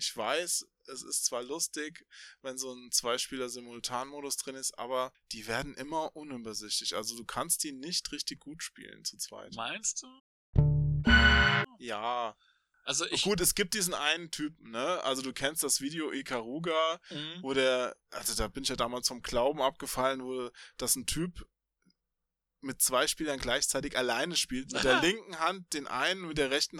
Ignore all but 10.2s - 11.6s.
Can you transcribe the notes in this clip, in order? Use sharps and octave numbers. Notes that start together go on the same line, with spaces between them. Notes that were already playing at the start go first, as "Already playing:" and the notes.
D#1 D3
C#2 A#2 C#3 G3 A#3 F#6